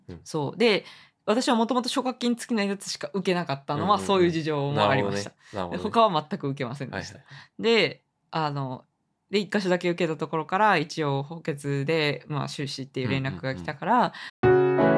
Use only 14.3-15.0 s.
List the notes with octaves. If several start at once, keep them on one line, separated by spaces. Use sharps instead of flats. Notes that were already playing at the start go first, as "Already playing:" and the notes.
C#3 F#4
E3 A3 C#4 E4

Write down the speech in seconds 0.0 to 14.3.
うん。そう。で私はもともと奨学金付きのやつしか受けなかったのはうんうんうんそういう事情もありました、なるほどね。ね。で他は全く受けませんでした、はいはい。で、あの、で、一箇所だけ受けたところから、一応補欠で、まあ、修士っていう連絡が来たから、